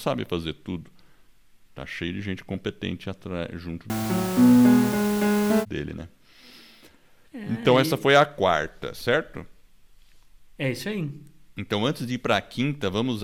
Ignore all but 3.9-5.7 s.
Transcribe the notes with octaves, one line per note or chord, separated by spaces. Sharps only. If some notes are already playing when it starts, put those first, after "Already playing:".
Already playing: A2
F#3
B2 B3
G#3
G#3
G#3
A3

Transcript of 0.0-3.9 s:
sabe fazer tudo. Tá cheio de gente competente junto